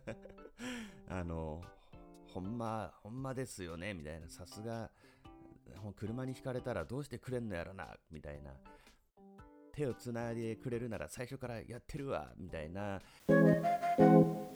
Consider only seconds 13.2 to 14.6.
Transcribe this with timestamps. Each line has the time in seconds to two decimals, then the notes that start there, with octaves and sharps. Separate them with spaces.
13.29 E3 G#3 C4 C#5
13.46 D#5
13.63 F5
13.81 F5
13.98 E3 G#3 C4 F#5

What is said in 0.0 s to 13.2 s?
あの、ほんま、ほんまですよね、みたいな、さすが、車にひかれたらどうしてくれんのやろな、みたいな、手をつないでくれるなら最初からやってるわみたいな、